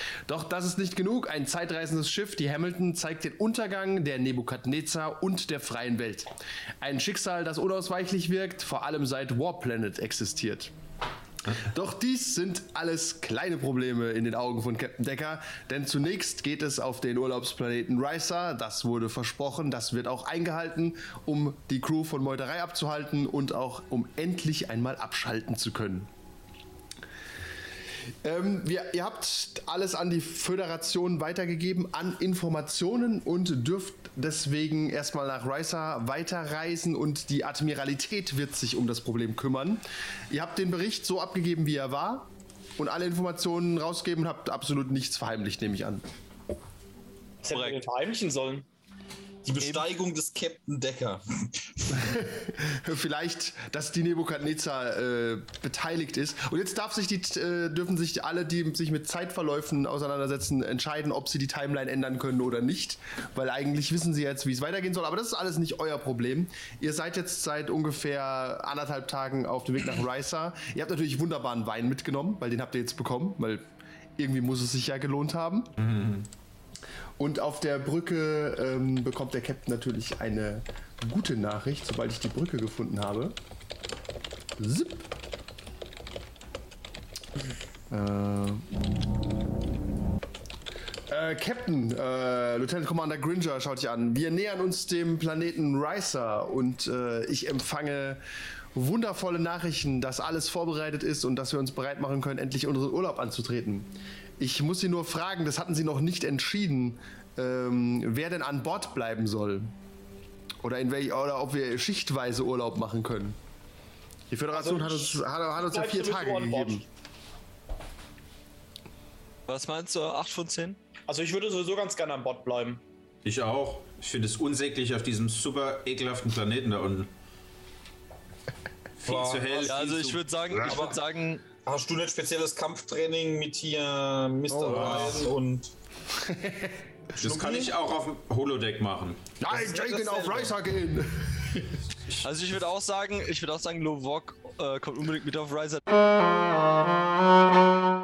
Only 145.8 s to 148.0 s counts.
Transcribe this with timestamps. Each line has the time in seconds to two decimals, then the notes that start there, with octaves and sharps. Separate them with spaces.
145.88 G#3
146.20 F3
146.54 D#3
146.85 F3
147.18 F#3
147.51 F#3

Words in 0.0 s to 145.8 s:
Doch das ist nicht genug. Ein zeitreisendes Schiff, die Hamilton, zeigt den Untergang der Nebukadnezar und der freien Welt. Ein Schicksal, das unausweichlich wirkt, vor allem seit Warplanet existiert. Doch dies sind alles kleine Probleme in den Augen von Captain Decker, denn zunächst geht es auf den Urlaubsplaneten Ricer, das wurde versprochen, das wird auch eingehalten, um die Crew von Meuterei abzuhalten und auch um endlich einmal abschalten zu können. Ähm, wir, ihr habt alles an die Föderation weitergegeben, an Informationen und dürft deswegen erstmal nach Ricer weiterreisen und die Admiralität wird sich um das Problem kümmern. Ihr habt den Bericht so abgegeben, wie er war und alle Informationen rausgeben und habt absolut nichts verheimlicht, nehme ich an. Was hätten wir verheimlichen sollen? Die Besteigung des Captain Decker. Vielleicht, dass die Nebukadnezar äh, beteiligt ist. Und jetzt darf sich die, äh, dürfen sich alle, die sich mit Zeitverläufen auseinandersetzen, entscheiden, ob sie die Timeline ändern können oder nicht. Weil eigentlich wissen sie jetzt, wie es weitergehen soll. Aber das ist alles nicht euer Problem. Ihr seid jetzt seit ungefähr anderthalb Tagen auf dem Weg nach Ricer. Ihr habt natürlich wunderbaren Wein mitgenommen, weil den habt ihr jetzt bekommen, weil irgendwie muss es sich ja gelohnt haben. Mhm. Und auf der Brücke ähm, bekommt der Captain natürlich eine gute Nachricht, sobald ich die Brücke gefunden habe. Zip. Äh, äh, Captain, äh, Lieutenant Commander Gringer schaut dich an. Wir nähern uns dem Planeten Ricer und äh, ich empfange wundervolle Nachrichten, dass alles vorbereitet ist und dass wir uns bereit machen können, endlich unseren Urlaub anzutreten. Ich muss Sie nur fragen, das hatten Sie noch nicht entschieden, ähm, wer denn an Bord bleiben soll. Oder, in welch, oder ob wir schichtweise Urlaub machen können. Die Föderation Also, hat uns, hat, hat uns ja vier Tage an Bord. gegeben. Was meinst du? 8 von 10? Also ich würde sowieso ganz gerne an Bord bleiben. Ich auch. Ich finde es unsäglich auf diesem super ekelhaften Planeten da unten. Viel Boah, zu hell. ja, Also ich würde sagen, ich würde sagen, Hast du nicht spezielles Kampftraining mit hier Mr. Oh, Ryan und. Das kann ich auch auf dem Holodeck machen. Nein, ist Jagen auf. Ricer gehen! Also ich würde auch sagen, ich würde auch sagen, Lovok äh, kommt unbedingt mit auf Riser.